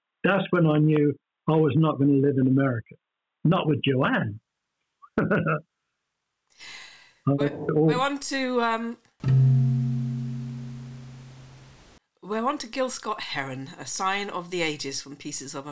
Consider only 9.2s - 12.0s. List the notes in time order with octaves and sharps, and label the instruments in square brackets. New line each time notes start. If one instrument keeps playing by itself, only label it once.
[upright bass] C3 A#3